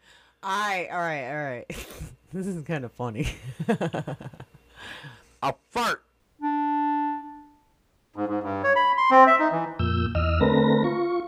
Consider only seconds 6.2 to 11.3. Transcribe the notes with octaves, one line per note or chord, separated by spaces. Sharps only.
D4
G#2
G#2
G2
C#5
B5
C6
C4
E5
D#4
E3
F2 A#2 E6 G6
E2 D#5 E6 F6
D3 A3 C4 A#4 B4 A#6
F4 C#6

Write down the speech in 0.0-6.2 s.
I all right, all right. this is kind of funny. A fart